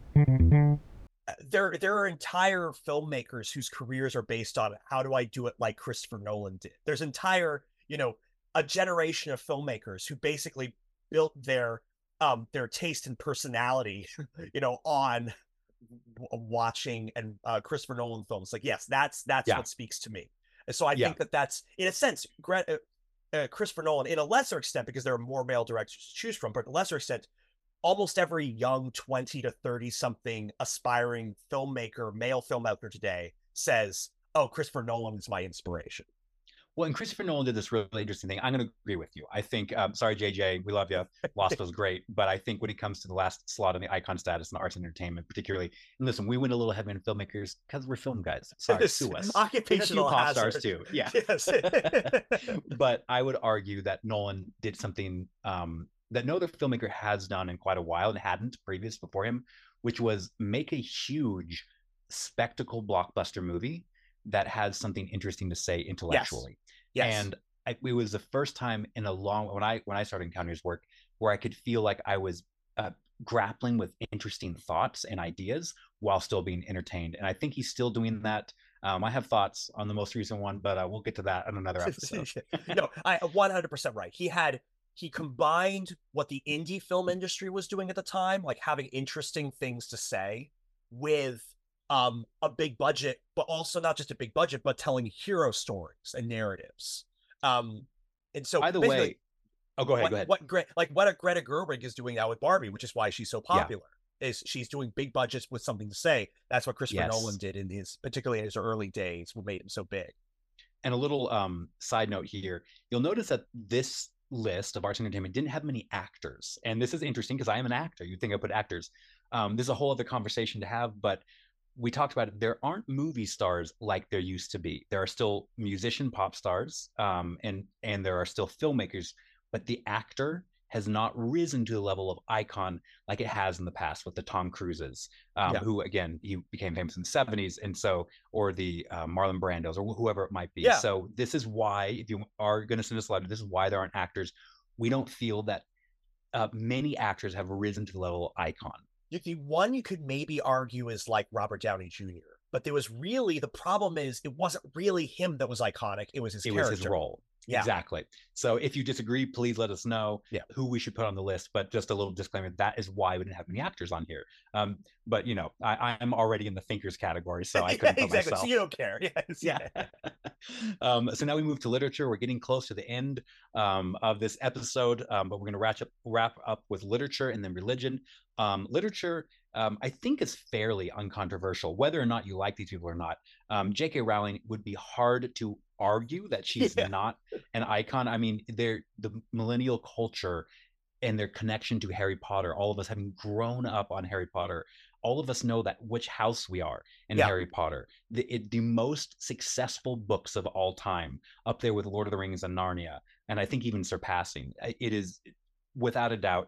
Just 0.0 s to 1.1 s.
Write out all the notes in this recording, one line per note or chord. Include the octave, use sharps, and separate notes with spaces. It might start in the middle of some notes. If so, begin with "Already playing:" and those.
D3
C3
E2
D3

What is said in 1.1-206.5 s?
there there are entire filmmakers whose careers are based on how do I do it like Christopher Nolan did. There's entire, you know, a generation of filmmakers who basically built their um their taste and personality, you know, on watching and uh, Christopher Nolan films. Like, yes, that's that's Yeah. what speaks to me. And so I Yeah. think that that's in a sense, Gre- uh, uh, Christopher Nolan, in a lesser extent, because there are more male directors to choose from, but to a lesser extent, almost every young 20 to 30 something aspiring filmmaker, male filmmaker today says, Oh, Christopher Nolan is my inspiration. Well, and Christopher Nolan did this really interesting thing. I'm going to agree with you. I think, um, sorry, JJ, we love you. Lost was great. But I think when it comes to the last slot on the icon status and arts and entertainment, particularly, and listen, we went a little heavy in filmmakers because we're film guys. Sorry, sue us. There's a few Occupational pop stars too. Yeah. Yes. but I would argue that Nolan did something um, that no other filmmaker has done in quite a while and hadn't previous before him, which was make a huge spectacle blockbuster movie that has something interesting to say intellectually. Yes. And I, it was the first time in a long when I when I started encountering his work where I could feel like I was uh, grappling with interesting thoughts and ideas while still being entertained. And I think he's still doing that. Um, I have thoughts on the most recent one, but uh, we'll get to that on another episode. no, I 100% right. He had he combined what the indie film industry was doing at the time, like having interesting things to say, with um a big budget, but also not just a big budget, but telling hero stories and narratives. Um, and so By the way, oh, go ahead, what, go ahead. What Gre- like what Greta Gerwig is doing now with Barbie, which is why she's so Yeah. popular. Is she's doing big budgets with something to say? That's what Christopher Yes. Nolan did in his, particularly in his early days, what made him so big. And a little um, side note here, you'll notice that this list of arts and entertainment didn't have many actors. And this is interesting because I am an actor. You'd think I put actors. Um, this is a whole other conversation to have, but we talked about it. There aren't movie stars like there used to be. There are still musician pop stars, um, and and there are still filmmakers, but the actor has not risen to the level of icon like it has in the past with the Tom Cruises, um, Yeah. who again he became famous in the '70s, and so or the uh, Marlon Brandos or wh- whoever it might be. Yeah. So this is why, if you are going to send us a letter, this is why there aren't actors. We don't feel that uh, many actors have risen to the level of icon. You- The one you could maybe argue is like Robert Downey Jr., but there was really the problem is it wasn't really him that was iconic; it was his it character. was his role. Yeah. Exactly. So if you disagree, please let us know Yeah. who we should put on the list. But just a little disclaimer: that is why we didn't have any actors on here. Um, but you know, I, I'm already in the thinkers category, so I couldn't put exactly. myself. So you don't care. Yes. yeah. um, so now we move to literature. We're getting close to the end um, of this episode, um, but we're going to wrap up wrap up with literature and then religion. Um, literature, um, I think, is fairly uncontroversial, whether or not you like these people or not. Um, J.K. Rowling would be hard to argue that she's Yeah. not an icon. I mean, they're the millennial culture and their connection to Harry Potter. All of us having grown up on Harry Potter, all of us know that which house we are in Yeah. Harry Potter. The, it, the most successful books of all time, up there with Lord of the Rings and Narnia, and I think even surpassing. It is without a doubt.